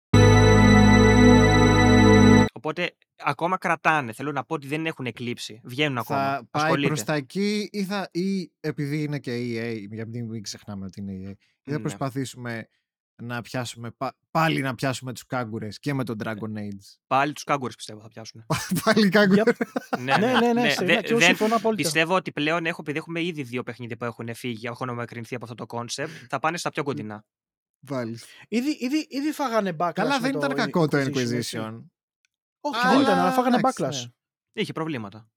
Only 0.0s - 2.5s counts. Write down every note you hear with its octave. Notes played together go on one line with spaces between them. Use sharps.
G#1 G#2 B3 A4 B6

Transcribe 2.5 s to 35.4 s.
Οπότε ακόμα κρατάνε. Θέλω να πω ότι δεν έχουν εκλείψει. Βγαίνουν ακόμα. Θα πάει Ασχολείται. προς τα εκεί ή, θα, ή επειδή είναι και EA, γιατί μην ξεχνάμε ότι είναι EA, ή θα Ναι. προσπαθήσουμε να πιάσουμε, πα- πάλι να πιάσουμε τους κάγκουρες και με τον Dragon Age. Πάλι τους κάγκουρες πιστεύω θα πιάσουν. πάλι κάγκουρες. ναι, Ναι, ναι, ναι, ναι. σε- Δε- και εγώ δεν- συμφωνώ απόλυτα. Πιστεύω ότι πλέον έχω, επειδή έχουμε ήδη δύο παιχνίδια που έχουν φύγει, έχουν μακρυνθεί από αυτό το concept, θα πάνε στα πιο κοντινά. Πάλι. Ήδη, ήδη, ήδη φάγανε backlash. Καλά με δεν ήταν κακό το Inquisition. Έτσι. Όχι, Αλλά, δεν ήταν, αλλά φάγανε εντάξει, backlash. Είχε προβλήματα.